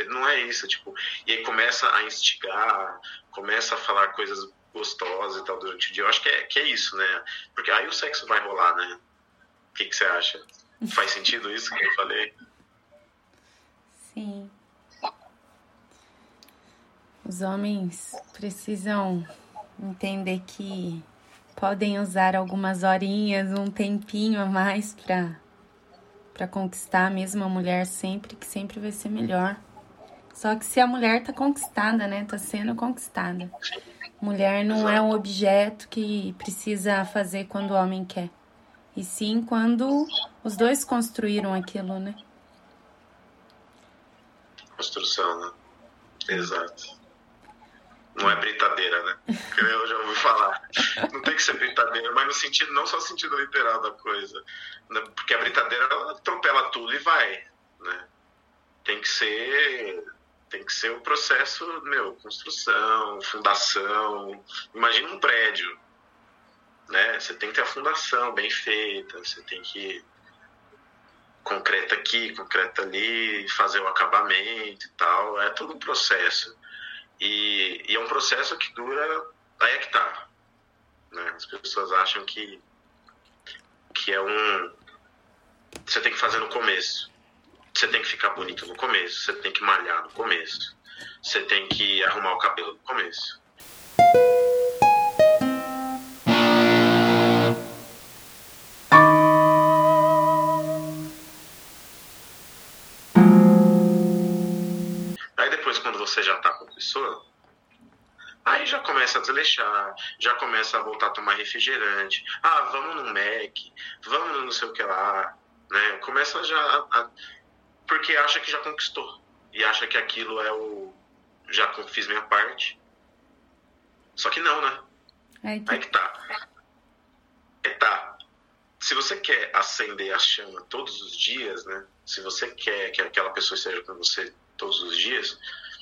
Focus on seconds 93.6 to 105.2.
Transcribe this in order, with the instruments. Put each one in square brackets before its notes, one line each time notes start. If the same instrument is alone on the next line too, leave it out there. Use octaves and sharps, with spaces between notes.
[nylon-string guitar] F5
B4
G#5
D#5
C4
[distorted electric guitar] A#2 D4
[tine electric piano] D#3 D#4 [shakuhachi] D#5 [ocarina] B5 [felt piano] C#6 D6 A6
[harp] F3 F#3 G#3 A#3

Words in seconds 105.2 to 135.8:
Aí depois, quando você já tá com a pessoa, Aí já começa a desleixar, já começa a voltar a tomar refrigerante. Ah, vamos no Mac, vamos no não sei o que lá, né? Começa já a, a, porque acha que já conquistou e acha que aquilo é o já fiz minha parte. Só que não, né? Aí que, Aí que tá. É, tá. Se você quer acender a chama todos os dias, né? Se você quer que aquela pessoa esteja com você todos os dias,